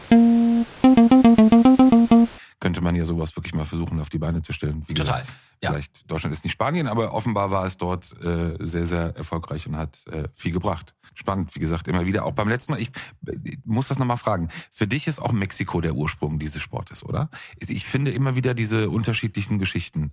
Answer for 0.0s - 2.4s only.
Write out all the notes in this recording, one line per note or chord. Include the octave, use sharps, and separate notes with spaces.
A#3
C4
A#3
C4
A#3
A3
A#3
C4
C4
A#3
A#3